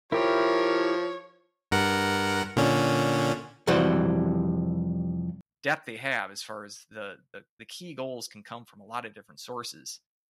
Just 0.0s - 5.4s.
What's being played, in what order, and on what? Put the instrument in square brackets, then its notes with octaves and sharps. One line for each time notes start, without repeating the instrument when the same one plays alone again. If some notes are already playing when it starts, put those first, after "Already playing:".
[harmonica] F3 [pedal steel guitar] E4 G4 [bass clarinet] A#4 [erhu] C#5
[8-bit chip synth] G2 A#4 F#5
A#2 D3 C#4
[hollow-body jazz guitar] F2 C3 E3 G3 F#4 C5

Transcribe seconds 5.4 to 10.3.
depth they have as far as the, the the key goals can come from a lot of different sources.